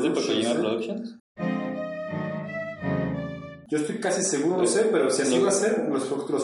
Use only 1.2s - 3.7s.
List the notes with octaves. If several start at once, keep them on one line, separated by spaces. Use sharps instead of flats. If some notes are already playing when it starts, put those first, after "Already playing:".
D3 F3 G#3 C4 D#5
D#5
G#2 D#3 F#3 A3 D4
E5
E2 C#3 F#3 A3 C4 D#5
D5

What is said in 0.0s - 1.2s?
de Productions, Kojima ¿eh? Productions?